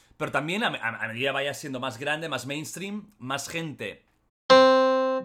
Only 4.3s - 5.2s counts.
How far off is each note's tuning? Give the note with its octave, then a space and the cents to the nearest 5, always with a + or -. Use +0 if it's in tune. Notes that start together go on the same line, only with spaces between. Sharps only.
C4 +0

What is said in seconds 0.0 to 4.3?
pero también a, medida vayas siendo más grande, más mainstream, más gente.